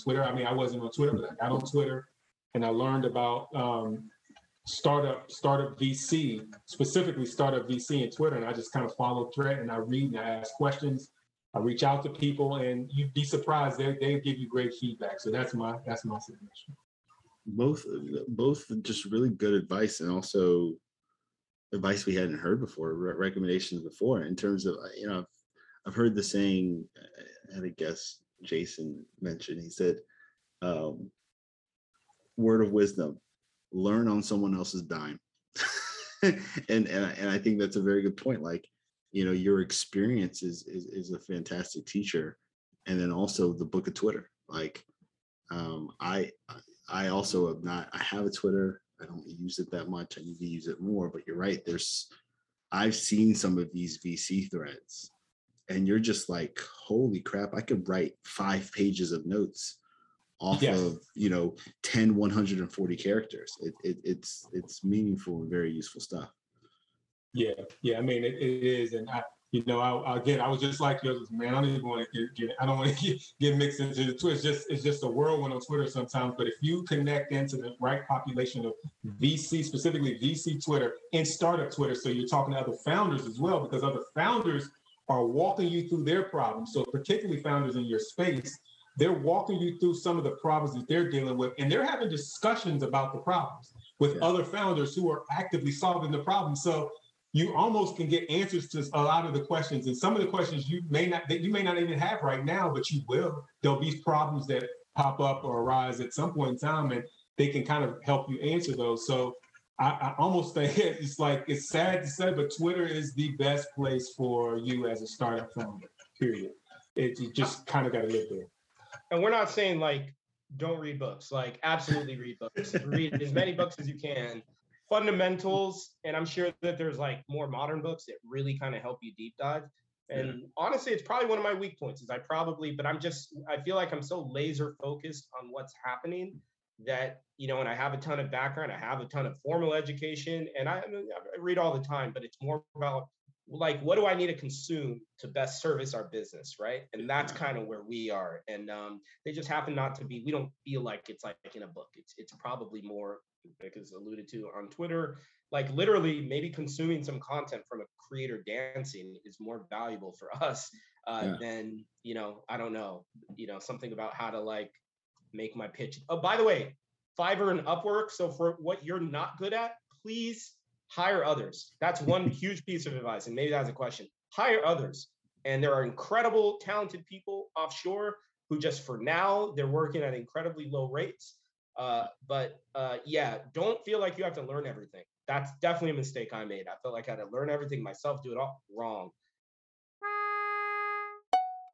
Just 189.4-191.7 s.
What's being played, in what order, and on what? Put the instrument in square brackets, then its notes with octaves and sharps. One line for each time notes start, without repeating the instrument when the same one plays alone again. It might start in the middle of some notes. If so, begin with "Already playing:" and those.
[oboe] G#4
[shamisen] F#5